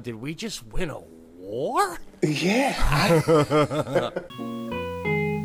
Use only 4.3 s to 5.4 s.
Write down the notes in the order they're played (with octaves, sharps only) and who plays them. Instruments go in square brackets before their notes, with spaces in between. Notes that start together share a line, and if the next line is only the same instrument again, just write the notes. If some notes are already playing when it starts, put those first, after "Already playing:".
Already playing: [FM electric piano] B2 [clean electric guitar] C#5
[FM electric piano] A#3 C#4 F4
[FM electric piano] F2 [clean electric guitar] B4
[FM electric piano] D#3 G#3 [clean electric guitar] G#4